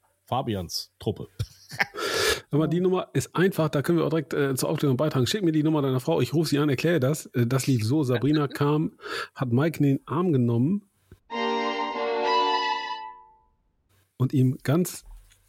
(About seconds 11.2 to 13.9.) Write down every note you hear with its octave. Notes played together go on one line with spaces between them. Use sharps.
A#3 D4 G4 A#5 C6
A#3 D4 F#4
A5 B5